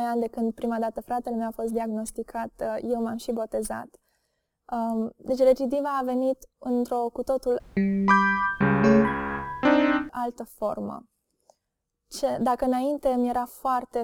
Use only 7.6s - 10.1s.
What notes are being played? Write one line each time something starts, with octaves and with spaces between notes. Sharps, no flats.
G3
B5 D6 G6
C#2 C#3 G3
A3 G#4 C#5
B5 G#6
C4 D4 D#4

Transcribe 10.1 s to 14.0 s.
altă formă. Ce, dacă înainte mi era foarte,